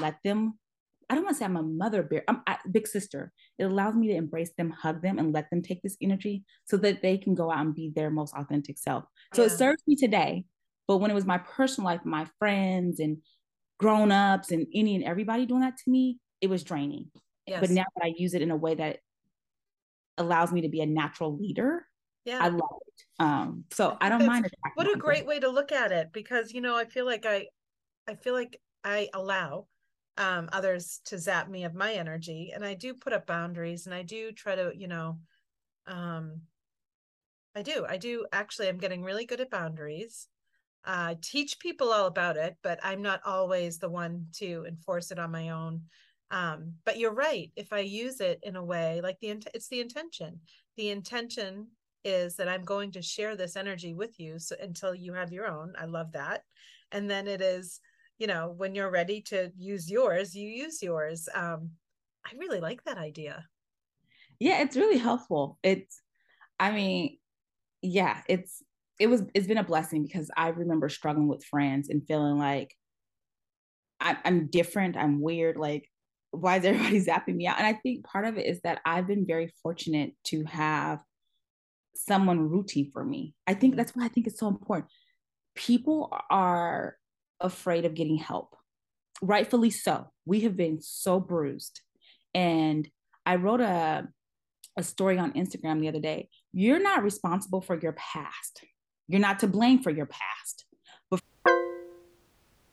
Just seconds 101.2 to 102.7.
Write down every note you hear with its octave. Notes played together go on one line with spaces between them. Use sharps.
F4 B4 C5 C6 G6 B6